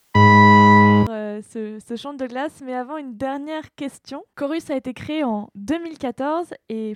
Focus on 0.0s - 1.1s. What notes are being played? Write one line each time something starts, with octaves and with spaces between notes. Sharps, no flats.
G#2 B5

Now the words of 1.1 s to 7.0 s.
euh, ce, chant de glace, mais avant une dernière question. Chorus a été créé en 2014 et